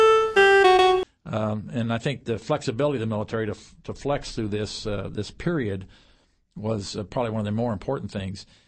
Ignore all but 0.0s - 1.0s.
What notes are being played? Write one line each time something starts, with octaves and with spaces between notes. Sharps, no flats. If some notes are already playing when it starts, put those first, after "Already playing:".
Already playing: A4
G4
F#4
F#4